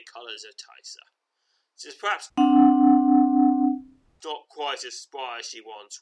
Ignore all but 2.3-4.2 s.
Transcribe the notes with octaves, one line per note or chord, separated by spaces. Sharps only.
C4 D4 F#5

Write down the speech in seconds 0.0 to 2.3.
colours of Tysa. She is perhaps